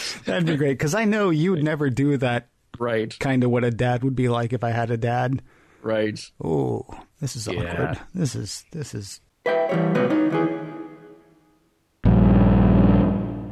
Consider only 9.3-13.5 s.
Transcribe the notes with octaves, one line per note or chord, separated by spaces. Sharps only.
B4 E5 G5
E3 G3 C#5
C#2 B2 B3 F#4 B4 C#5
D#4 C#5
D#2 E3 G#4
A#1 G2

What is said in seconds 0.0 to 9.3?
that'd be great because I know you'd never do that. right, Kind of what a dad would be like if I had a dad. right. Oh, this is awkward. Yeah. This is this is.